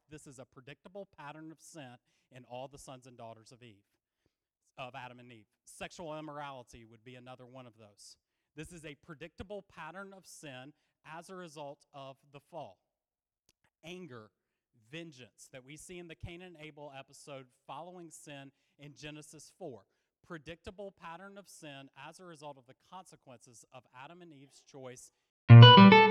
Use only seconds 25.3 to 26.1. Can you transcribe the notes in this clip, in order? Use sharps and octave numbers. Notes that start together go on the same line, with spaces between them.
A#2
B4
G3
A4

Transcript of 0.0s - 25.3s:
This is a predictable pattern of sin in all the sons and daughters of Eve of Adam and Eve. Sexual immorality would be another one of those. This is a predictable pattern of sin as a result of the fall. Anger, vengeance that we see in the Cain and Abel episode following sin in Genesis 4. Predictable pattern of sin as a result of the consequences of Adam and Eve's choice